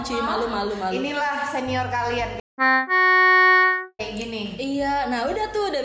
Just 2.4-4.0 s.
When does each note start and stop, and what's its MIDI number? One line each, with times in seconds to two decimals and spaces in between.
2.60 2.79 60
2.90 3.84 66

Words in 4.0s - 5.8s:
kayak gini Iya, nah udah tuh dari